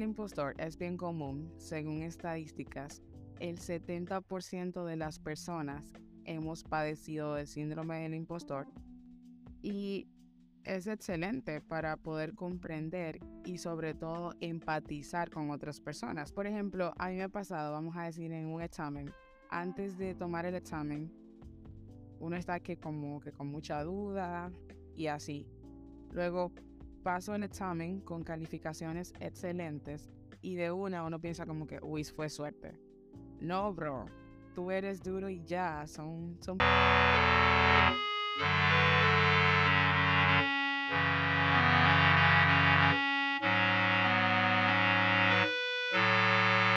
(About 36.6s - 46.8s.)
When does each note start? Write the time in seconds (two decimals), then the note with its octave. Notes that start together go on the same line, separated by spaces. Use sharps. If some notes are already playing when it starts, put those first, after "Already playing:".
Already playing: E2 B2 F#3 B4
37.13 A4
37.75 G#4
38.38 F#2 D3 F#3 A4
38.69 B4
39.01 A4
39.64 C#4
39.95 C#4
40.27 C#4
40.89 F#2 C#3 E3
41.52 B3
41.84 C#4
42.16 C#4
42.47 C#4
42.79 C#4
43.41 G#2 F#3 C#4
44.04 B3
44.67 C#4
45.29 B4
45.92 A2 F#3 A4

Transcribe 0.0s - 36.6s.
impostor es bien común. Según estadísticas, el 70% de las personas hemos padecido del síndrome del impostor y es excelente para poder comprender y sobre todo empatizar con otras personas. Por ejemplo, a mí me ha pasado, vamos a decir, en un examen, antes de tomar el examen, uno está que como que con mucha duda y así. Luego paso el examen con calificaciones excelentes y de una uno piensa como que, uy, fue suerte. No, bro, tú eres duro y ya, son, son